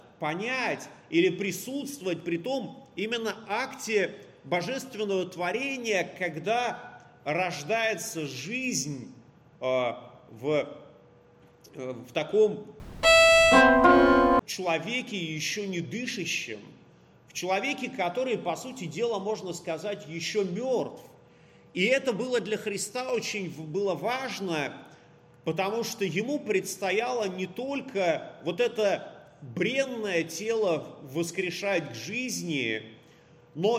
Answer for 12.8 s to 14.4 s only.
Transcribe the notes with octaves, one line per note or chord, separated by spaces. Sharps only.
E5
B3 C4 C5
C#4 F4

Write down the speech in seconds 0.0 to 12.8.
понять или присутствовать при том именно акте божественного творения, когда рождается жизнь э, в, э, в таком